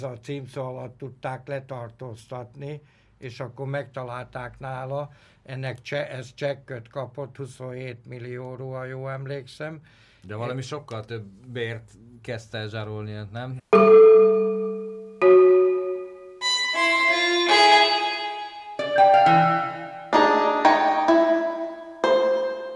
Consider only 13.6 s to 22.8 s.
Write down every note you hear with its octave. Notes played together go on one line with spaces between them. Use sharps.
G3 A4 D6
F#4 C#5
B5
E4 C6
F4
E4 G#4
D5
G5
F5
E3
D4 D#4 G#4
D#4 C#5 G5
E4
C5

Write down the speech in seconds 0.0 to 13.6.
a címszó alatt tudták letartóztatni, és akkor megtalálták nála ennek cse, ez csekköt kapott, 27 millióról, ha jól emlékszem. De valami sokkal több bért kezdte el zsarolni, nem?